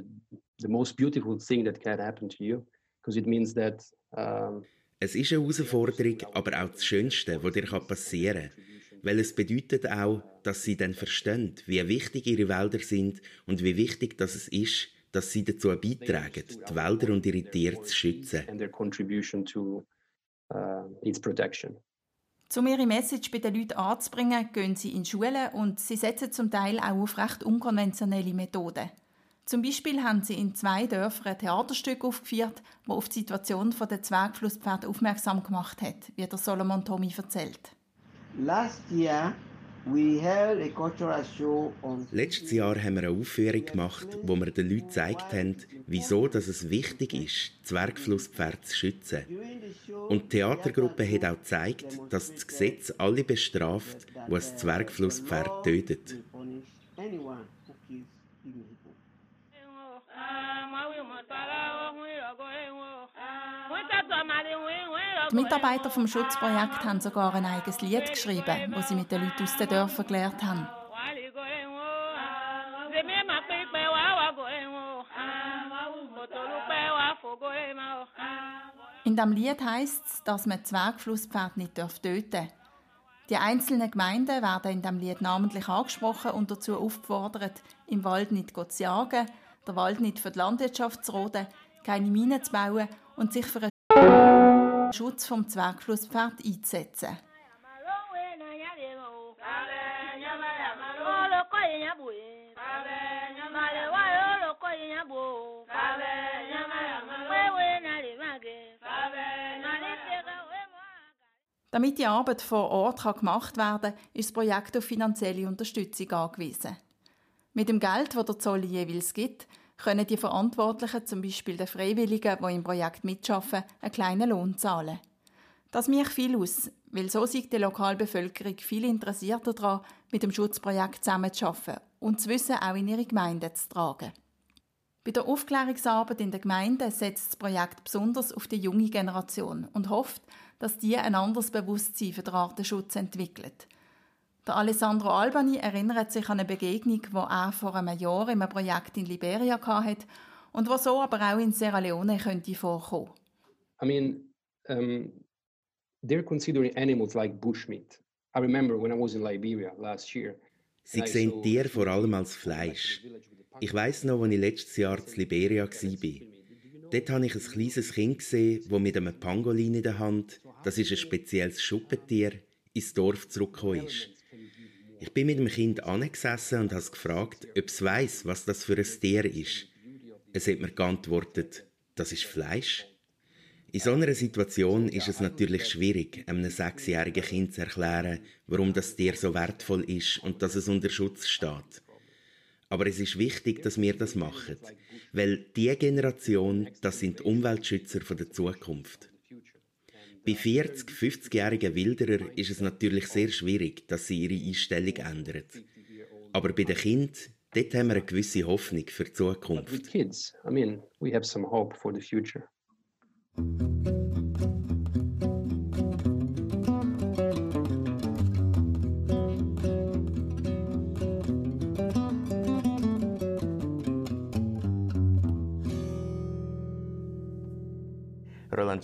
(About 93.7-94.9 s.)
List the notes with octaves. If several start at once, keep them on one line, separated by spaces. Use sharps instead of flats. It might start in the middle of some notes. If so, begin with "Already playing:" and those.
A4
C#4
F#3
B3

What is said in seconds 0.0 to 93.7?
the, the most beautiful thing that can happen to you, because it means that. Es ist eine Herausforderung, aber auch das Schönste, was dir passieren kann. Weil es bedeutet auch, dass sie dann verstehen, wie wichtig ihre Wälder sind und wie wichtig dass es ist, dass sie dazu beitragen, die Wälder und ihre Tiere zu schützen. Um ihre Message bei den Leuten anzubringen, gehen sie in Schulen und sie setzen zum Teil auch auf recht unkonventionelle Methoden. Zum Beispiel haben sie in zwei Dörfern ein Theaterstück aufgeführt, das auf die Situation der Zwergflusspferde aufmerksam gemacht hat, wie der Solomon Tommy erzählt. Letztes Jahr haben wir eine Aufführung gemacht, wo wir den Leuten gezeigt haben, wieso dass es wichtig ist, Zwergflusspferde zu schützen. Und die Theatergruppe hat auch gezeigt, dass das Gesetz alle bestraft, die ein Zwergflusspferd tötet. Die Mitarbeiter vom Schutzprojekt haben sogar ein eigenes Lied geschrieben, das sie mit den Leuten aus den Dörfern gelernt haben. In dem Lied heißt es, dass man Zwergflusspferd nicht töten darf. Die einzelnen Gemeinden werden in dem Lied namentlich angesprochen und dazu aufgefordert, im Wald nicht zu jagen, der Wald nicht für die Landwirtschaft zu roden, keine Minen zu bauen und sich für den